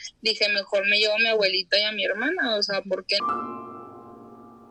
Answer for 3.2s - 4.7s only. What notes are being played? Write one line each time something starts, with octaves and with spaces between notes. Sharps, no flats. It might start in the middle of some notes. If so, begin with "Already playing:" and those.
Already playing: C6 D6
E6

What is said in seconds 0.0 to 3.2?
dije, mejor me llevo a mi abuelita y a mi hermana, o sea, ¿por qué